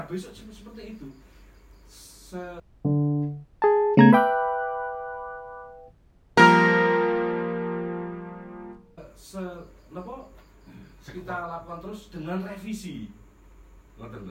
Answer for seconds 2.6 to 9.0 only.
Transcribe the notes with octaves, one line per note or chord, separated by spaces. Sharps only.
D3
G#4 A5
C#3 A3 B3 A#5 G#6
B4 E5 G5 B5 D6 F#6
F3 G3 A#3 A#4